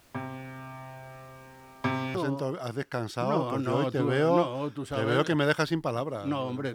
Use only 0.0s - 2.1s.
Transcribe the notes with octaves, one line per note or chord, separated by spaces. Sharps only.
C3
C3